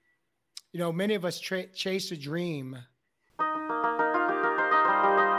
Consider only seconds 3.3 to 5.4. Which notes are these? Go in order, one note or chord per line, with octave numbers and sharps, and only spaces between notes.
D#4 D#5
D#4
A#3
A#3
D#4 A#4
D#4 F4
A#3 G4
A#3 A#4
D#4 C5
D#4 D#5
G3 C5
G3
D#4 D#5